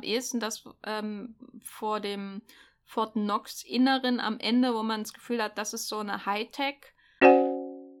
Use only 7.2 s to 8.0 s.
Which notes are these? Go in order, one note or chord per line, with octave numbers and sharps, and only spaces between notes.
C#4 F#4 C5 D5 F#5 G#5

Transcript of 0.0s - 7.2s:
ehesten das ähm, vor dem Fort Knox Inneren am Ende, wo man das Gefühl hat, das ist so eine Hightech